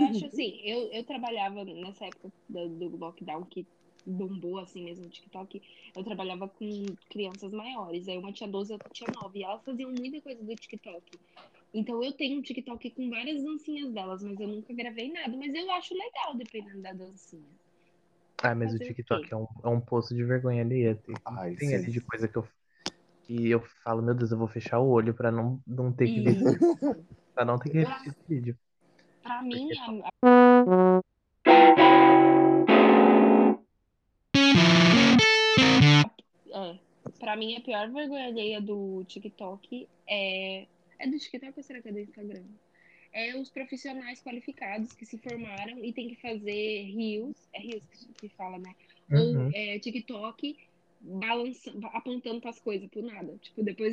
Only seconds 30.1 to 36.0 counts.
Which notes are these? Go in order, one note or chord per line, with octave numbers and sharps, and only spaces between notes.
B3
F#3
E4 F4 B4 F5 G5 A#5
C#3 E4 F#4 E5 G5 B5
A3 B3 C#4 D4 F#4 G#4
C#4
F3 E4
A#3 C#4
A4
C4 A#4
D3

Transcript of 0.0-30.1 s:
eu acho assim, eu, eu trabalhava nessa época do, do lockdown que bombou assim mesmo no TikTok, eu trabalhava com crianças maiores. Aí uma tinha 12 e outra tinha 9. E elas faziam muita coisa do TikTok. Então eu tenho um TikTok com várias dancinhas delas, mas eu nunca gravei nada. Mas eu acho legal, dependendo da dancinha. Ah, mas o Fazer o TikTok quê? é um, é um poço de vergonha alheia. Tem, Ai, tem ali de coisa que eu, que eu falo, meu Deus, eu vou fechar o olho pra não, não ter que ver, Isso. pra não ter que repetir esse vídeo. Pra mim, a,